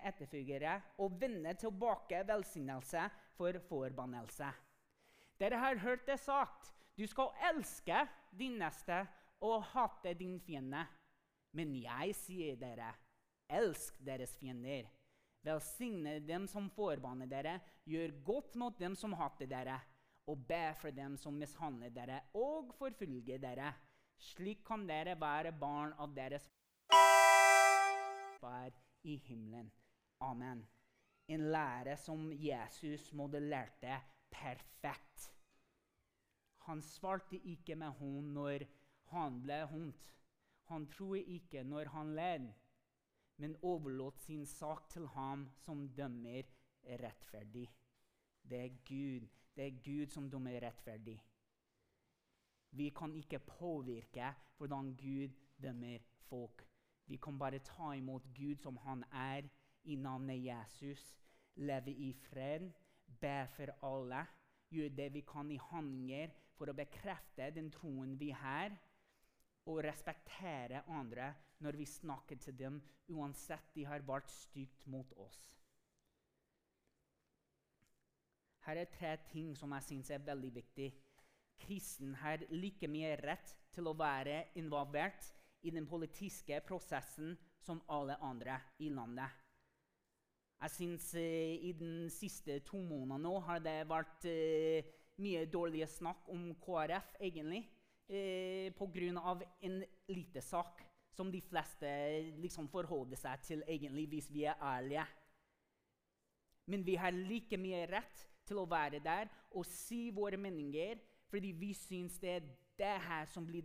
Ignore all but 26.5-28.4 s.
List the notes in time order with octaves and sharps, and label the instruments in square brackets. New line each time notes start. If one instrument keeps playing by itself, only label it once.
[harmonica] G4 E5 [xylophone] B5